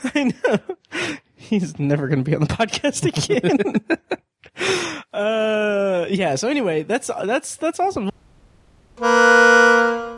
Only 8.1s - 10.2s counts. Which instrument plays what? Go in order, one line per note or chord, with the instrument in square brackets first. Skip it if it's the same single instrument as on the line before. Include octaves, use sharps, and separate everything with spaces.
[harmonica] A#3 B4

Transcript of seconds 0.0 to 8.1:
I know. He's never going to be on the podcast again. uh, yeah. So anyway, that's that's that's awesome.